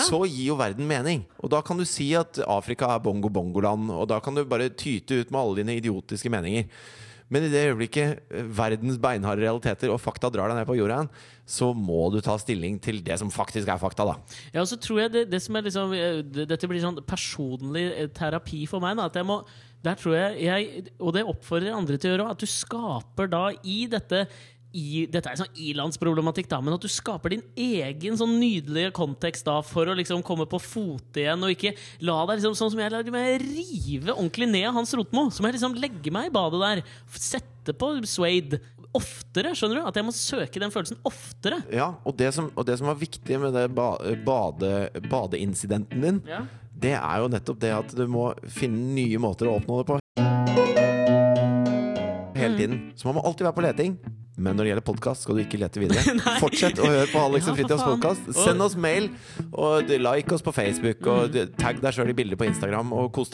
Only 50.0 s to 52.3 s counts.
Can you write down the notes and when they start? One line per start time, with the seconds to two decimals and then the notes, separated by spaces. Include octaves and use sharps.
50.17 B2 C#4
50.47 G#3 C#5
50.56 B4
50.66 C#5
50.76 B2 D#5
51.06 B2
51.36 B2
51.66 G#3
51.96 F#2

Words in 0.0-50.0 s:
så gir jo verden mening. Og da kan du si at Afrika er bongo-bongoland, og da kan du bare tyte ut med alle dine idiotiske meninger. Men i det øyeblikket eh, verdens beinharde realiteter og fakta drar deg ned på jorda så må du ta stilling til det som faktisk er fakta, da. Ja, og så tror jeg det, det som er liksom eh, Dette blir sånn personlig eh, terapi for meg. Da, at jeg må Der tror jeg, jeg Og det oppfordrer andre til å gjøre. At du skaper da i dette i, dette er sånn ilandsproblematikk, da, men at du skaper din egen sånn nydelige kontekst da for å liksom komme på fote igjen, og ikke la deg liksom sånn som jeg lar meg rive ordentlig ned av Hans Rotmo. Som jeg liksom legger meg i badet der. Sette på Suede oftere. Skjønner du? At jeg må søke den følelsen oftere. Ja, og det som, og det som var viktig med det ba, bade, badeincidenten din, Ja. det er jo nettopp det at du må finne nye måter å oppnå det på